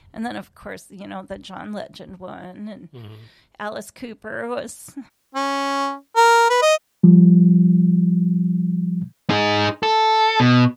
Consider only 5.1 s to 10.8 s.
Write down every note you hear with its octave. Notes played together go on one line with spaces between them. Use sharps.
C#4
A#4
B4
D#5
F3 G3
D#4 G#4
A4
B2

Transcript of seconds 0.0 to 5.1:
and then of course you know the John Legend one and Alice Cooper was